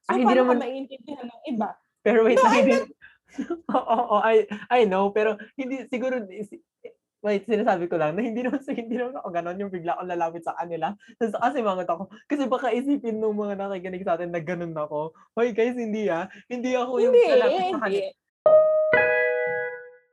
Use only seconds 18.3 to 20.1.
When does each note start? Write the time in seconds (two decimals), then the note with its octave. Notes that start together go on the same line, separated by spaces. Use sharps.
18.46 D#5
18.93 B4 G#5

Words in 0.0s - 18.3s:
So, Ah, hindi naman- ka maintindihan ng iba? Pero wait No, lang. I hindi- Oo, oo, I, I know, pero hindi, siguro, wait, sinasabi ko lang na hindi naman, hindi naman ako ganon yung bigla akong lalapit sa kanila. Tapos kasi mangot ako. Kasi baka isipin nung mga nakikinig sa atin na ganon ako. Hoy guys, hindi ah. Hindi ako yung Hindi, lalapit sa kanila.